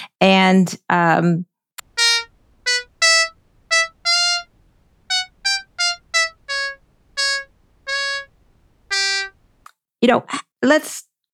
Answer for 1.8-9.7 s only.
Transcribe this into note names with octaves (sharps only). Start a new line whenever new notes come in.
A#4
B4
E5
E5
F5
F#5
G5
F5
E5
C#5
C#5
C#5
G4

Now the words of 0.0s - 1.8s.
And, um,